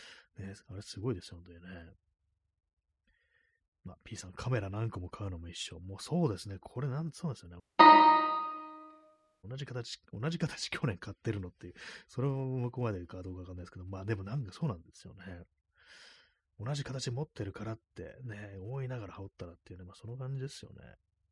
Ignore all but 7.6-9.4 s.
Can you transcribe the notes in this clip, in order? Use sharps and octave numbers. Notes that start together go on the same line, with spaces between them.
D#4 D#5 B5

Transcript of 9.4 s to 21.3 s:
同じ形、同じ形去年買ってるのっていう。それも向こうまでかどうかわかんないですけど、まあでもなんかそうなんですよね。同じ形持ってるからってね、思いながら羽織ったらっていうね、まあその感じですよね。